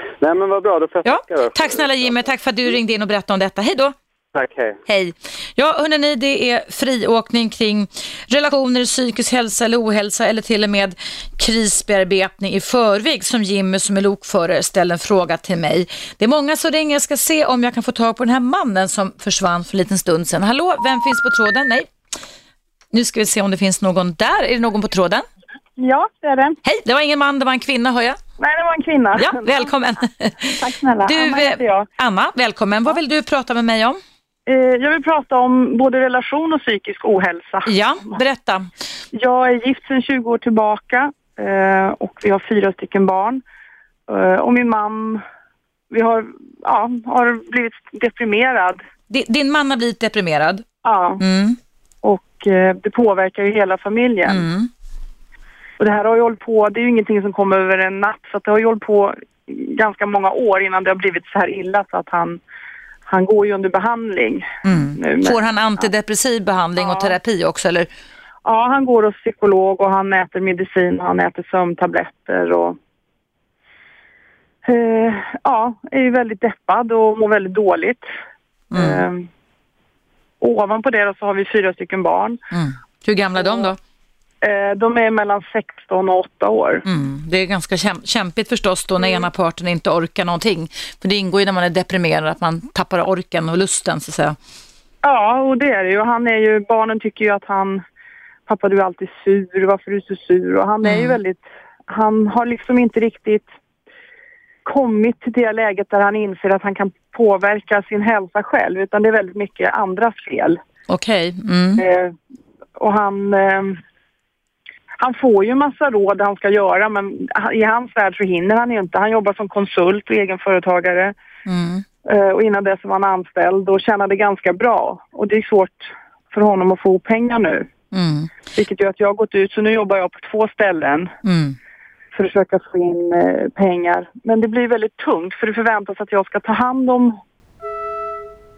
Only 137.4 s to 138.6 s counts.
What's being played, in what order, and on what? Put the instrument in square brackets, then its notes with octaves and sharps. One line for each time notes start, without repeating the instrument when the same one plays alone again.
[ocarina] G#4 [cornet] E5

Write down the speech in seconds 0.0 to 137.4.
Nej men vad bra, då får jag Ja, tacka. tack snälla Jimmy, tack för att du ringde in och berättade om detta. Hej då! Tack, hej. Hej. Ja, hörrni, det är friåkning kring relationer, psykisk hälsa eller ohälsa eller till och med krisbearbetning i förväg som Jimmy som är lokförare ställer en fråga till mig. Det är många som ringer. Jag ska se om jag kan få tag på den här mannen som försvann för en liten stund sedan. Hallå, vem finns på tråden? Nej. Nu ska vi se om det finns någon där. Är det någon på tråden? Ja, det är det. Hej, det var ingen man, det var en kvinna hör jag. Nej, det var en kvinna. Ja, välkommen. Tack snälla. Du, Anna heter jag. Anna, välkommen. Vad vill du prata med mig om? Eh, Jag vill prata om både relation och psykisk ohälsa. Ja, berätta. Jag är gift sedan 20 år tillbaka eh, och vi har fyra stycken barn. Eh, Och min man, vi har, ja, har blivit deprimerad. Di- Din man har blivit deprimerad. Ja, Mm. Eh, det påverkar ju hela familjen. Mm. Och det här har ju hållit på, det är ju ingenting som kommer över en natt så det har ju hållit på ganska många år innan det har blivit så här illa så att han, han går ju under behandling. nu Mm. med- Får han antidepressiv behandling och Ja. terapi också eller? Ja, han går hos psykolog och han äter medicin och han äter sömntabletter och eh, ja, är ju väldigt deppad och mår väldigt dåligt. Mm. Eh, ovanpå det så har vi fyra stycken barn. Mm. Hur gamla är de då? Eh, de är mellan 16 och 8 år. Mm. Det är ganska käm- kämpigt förstås då när ena parten inte orkar någonting. För det ingår ju när man är deprimerad att man tappar orken och lusten så att säga. Ja, och det är det ju. Han är ju, barnen tycker ju att han, pappa du är alltid sur, varför är du så sur? Och han är ju Mm. väldigt, han har liksom inte riktigt kommit till det läget där han inser att han kan påverka sin hälsa själv, utan det är väldigt mycket andras fel. Okej. Mm. Eh, och han, eh, han får ju massa råd han ska göra, men i hans värld så hinner han ju inte. Han jobbar som konsult och egenföretagare. Mm. Eh, och innan dess var han anställd och tjänade ganska bra. Och det är svårt för honom att få pengar nu. Mm. Vilket gör att jag har gått ut, så nu jobbar jag på två ställen Mm. För att försöka få in eh, pengar. Men det blir väldigt tungt för det förväntas att jag ska ta hand om,